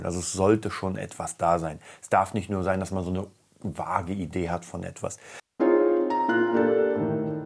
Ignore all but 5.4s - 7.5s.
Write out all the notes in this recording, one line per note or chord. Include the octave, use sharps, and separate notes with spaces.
C4 D#4 F4 G#4 C#5
A#5
A#2 F4 F#6
A#3 D4 G4 A4
A2 D#3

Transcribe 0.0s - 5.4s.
Also es sollte schon etwas da sein. Es darf nicht nur sein, dass man so eine vage Idee hat von etwas.